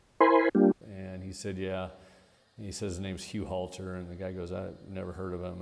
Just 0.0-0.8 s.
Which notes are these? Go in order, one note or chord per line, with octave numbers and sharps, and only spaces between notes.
E4 A#4 C5 G#5 B5 C6
G3 A#3 D4 F4 G4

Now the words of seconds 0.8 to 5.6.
And he said, yeah. And he says his name's Hugh Halter. And the guy goes, I've never heard of him.